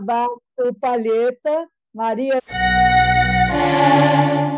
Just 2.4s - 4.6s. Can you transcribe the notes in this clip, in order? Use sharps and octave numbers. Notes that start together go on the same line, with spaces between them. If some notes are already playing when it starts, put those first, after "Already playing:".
B1 F#5 A#6 C#7
D3 C#4 D4 F4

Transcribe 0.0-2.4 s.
Bato Palheta, Maria